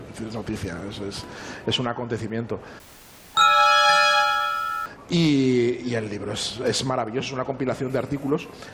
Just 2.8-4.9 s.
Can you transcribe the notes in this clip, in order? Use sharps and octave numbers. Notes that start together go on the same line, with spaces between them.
D5 G#5 E6 F6 D#7
F6 A6